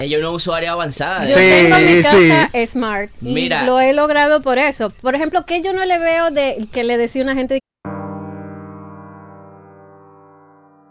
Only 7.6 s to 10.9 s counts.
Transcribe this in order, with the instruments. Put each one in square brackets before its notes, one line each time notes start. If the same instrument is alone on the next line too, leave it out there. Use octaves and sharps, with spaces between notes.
[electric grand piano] G2 D#3 G3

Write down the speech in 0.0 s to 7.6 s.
Ella es una usuaria avanzada. Yo Sí, tengo mi sí. casa smart y Mira. lo he logrado por eso. Por ejemplo, que yo no le veo de que le decía a una gente de